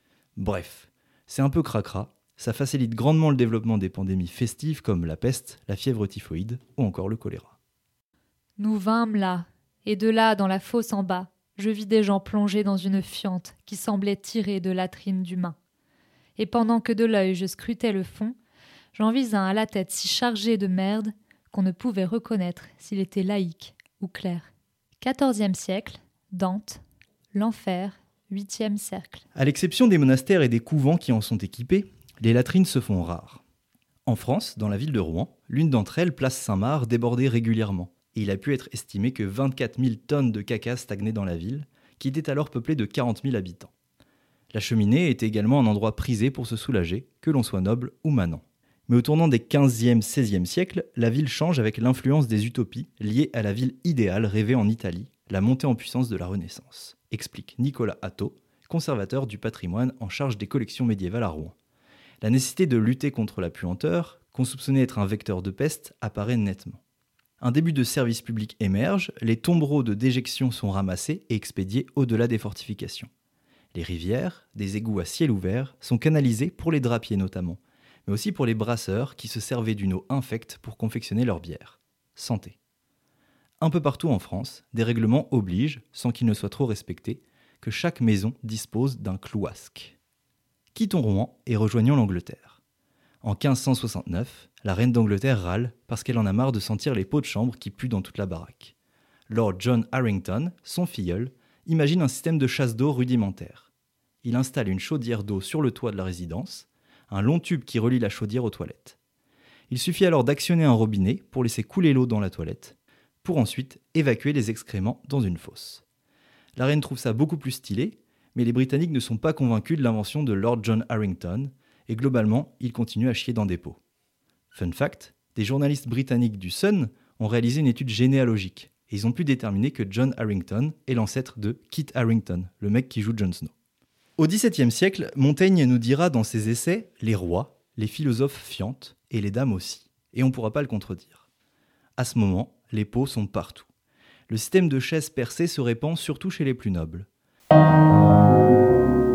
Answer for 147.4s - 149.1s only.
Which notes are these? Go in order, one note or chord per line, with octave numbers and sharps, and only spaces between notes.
D#3 D#4
D#3
G#2
G#2
B2
B2
C#2
B2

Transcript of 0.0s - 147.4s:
Bref, c'est un peu cracra, ça facilite grandement le développement des pandémies festives comme la peste, la fièvre typhoïde ou encore le choléra. Nous vînmes là, et de là, dans la fosse en bas, je vis des gens plongés dans une fiente qui semblait tirée de latrine d'humain. Et pendant que de l'œil je scrutais le fond, j'en vis un à la tête si chargée de merde qu'on ne pouvait reconnaître s'il était laïque ou clair. Quatorzième siècle, Dante, l'enfer, huitième cercle. À l'exception des monastères et des couvents qui en sont équipés, les latrines se font rares. En France, dans la ville de Rouen, l'une d'entre elles, place Saint-Marc, débordait régulièrement, et il a pu être estimé que 24 000 tonnes de caca stagnaient dans la ville, qui était alors peuplée de 40 000 habitants. La cheminée était également un endroit prisé pour se soulager, que l'on soit noble ou manant. Mais au tournant des 15e, 16e siècles, la ville change avec l'influence des utopies liées à la ville idéale rêvée en Italie, la montée en puissance de la Renaissance, explique Nicolas Atto, conservateur du patrimoine en charge des collections médiévales à Rouen. La nécessité de lutter contre la puanteur, qu'on soupçonnait être un vecteur de peste, apparaît nettement. Un début de service public émerge, les tombereaux de déjection sont ramassés et expédiés au-delà des fortifications. Les rivières, des égouts à ciel ouvert, sont canalisés pour les drapiers notamment, mais aussi pour les brasseurs qui se servaient d'une eau infecte pour confectionner leur bière. Santé. Un peu partout en France, des règlements obligent, sans qu'ils ne soient trop respectés, que chaque maison dispose d'un cloasque. Quittons Rouen et rejoignons l'Angleterre. En 1569, la reine d'Angleterre râle parce qu'elle en a marre de sentir les pots de chambre qui puent dans toute la baraque. Lord John Harrington, son filleul, imagine un système de chasse d'eau rudimentaire. Il installe une chaudière d'eau sur le toit de la résidence, un long tube qui relie la chaudière aux toilettes. Il suffit alors d'actionner un robinet pour laisser couler l'eau dans la toilette, pour ensuite évacuer les excréments dans une fosse. La reine trouve ça beaucoup plus stylé, mais les Britanniques ne sont pas convaincus de l'invention de Lord John Harrington, et globalement, ils continuent à chier dans des pots. Fun fact, des journalistes britanniques du Sun ont réalisé une étude généalogique, et ils ont pu déterminer que John Harrington est l'ancêtre de Kit Harrington, le mec qui joue Jon Snow. Au XVIIe siècle, Montaigne nous dira dans ses essais les rois, les philosophes fiantes, et les dames aussi, et on ne pourra pas le contredire. À ce moment, les pots sont partout. Le système de chaises percées se répand surtout chez les plus nobles.